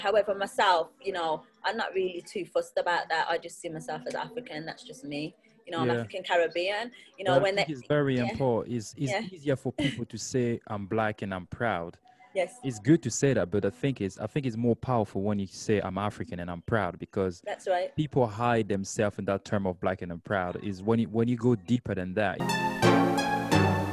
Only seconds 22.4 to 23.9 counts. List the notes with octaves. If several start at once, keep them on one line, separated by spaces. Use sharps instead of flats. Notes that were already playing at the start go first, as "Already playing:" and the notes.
Already playing: C3 F3 G#3 A#5
A5
A#2 F3 A3 C#4 G5
G#5
G2 D#3 F#3 A5